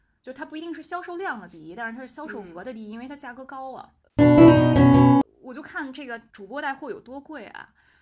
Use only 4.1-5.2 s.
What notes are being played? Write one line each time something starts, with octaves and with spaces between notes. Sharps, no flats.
B2 D4
B2 E4
D#4
B2
B2 C#4
B2